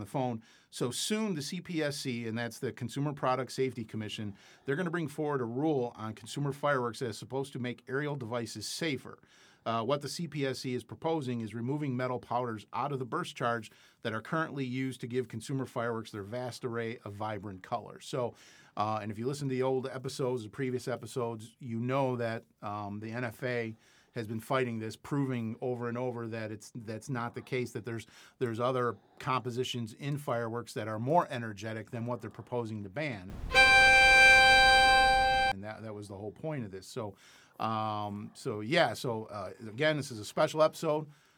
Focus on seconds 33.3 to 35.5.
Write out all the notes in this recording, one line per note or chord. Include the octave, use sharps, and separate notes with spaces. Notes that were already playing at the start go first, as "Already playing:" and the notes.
C5 G5